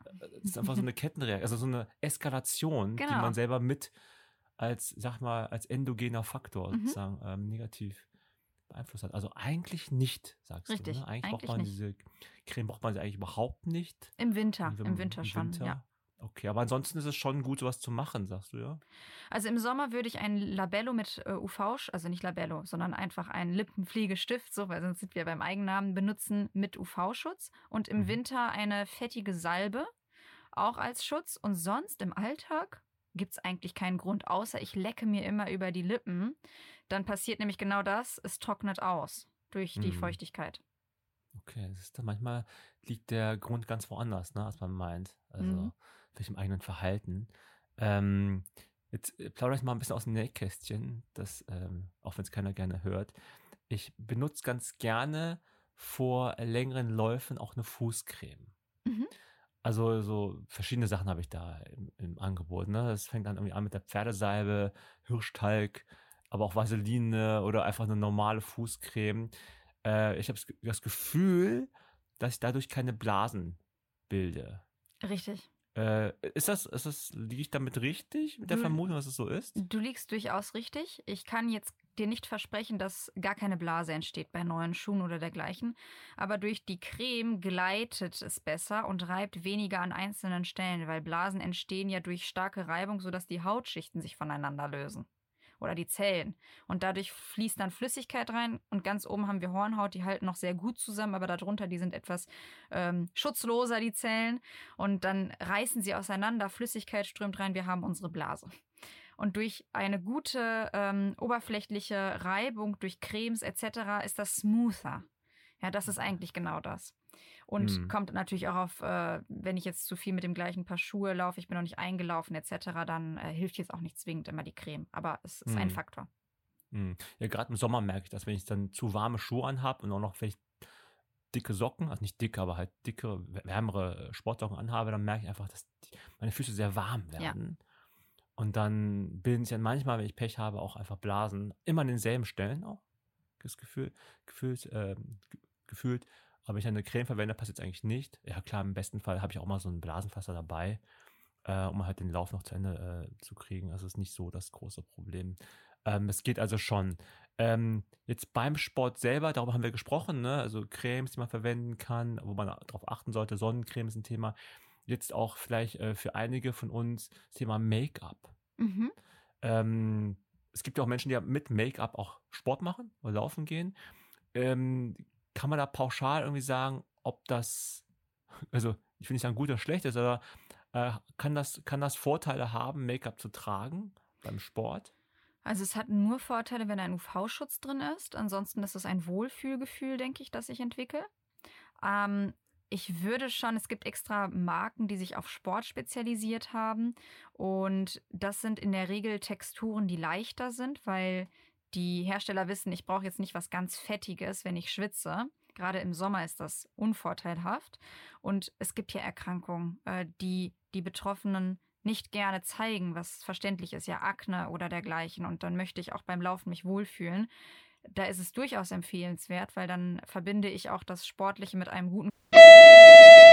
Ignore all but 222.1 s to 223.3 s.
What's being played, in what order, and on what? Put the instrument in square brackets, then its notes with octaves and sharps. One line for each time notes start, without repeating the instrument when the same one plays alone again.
[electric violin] E5